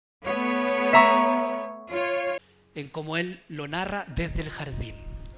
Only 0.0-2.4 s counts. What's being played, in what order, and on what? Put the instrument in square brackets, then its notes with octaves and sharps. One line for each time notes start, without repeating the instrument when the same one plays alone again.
[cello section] A3 B3 C#5
[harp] E5 A#5 C#6
[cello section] F4 C#5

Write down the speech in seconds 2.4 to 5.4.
en como él lo narra desde el jardín.